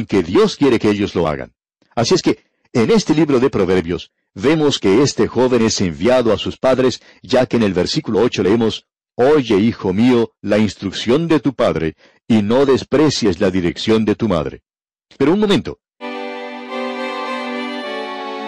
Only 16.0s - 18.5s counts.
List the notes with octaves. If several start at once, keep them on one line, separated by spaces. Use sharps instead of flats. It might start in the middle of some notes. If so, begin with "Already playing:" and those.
Already playing: B3 D4 G4 B4
B3 D4 G4 C5
C5
C5
D5
A3 C#4 F#4 A4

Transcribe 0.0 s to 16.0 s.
que Dios quiere que ellos lo hagan. Así es que, en este libro de Proverbios, vemos que este joven es enviado a sus padres, ya que en el versículo 8 leemos, Oye, hijo mío, la instrucción de tu padre, y no desprecies la dirección de tu madre. Pero un momento,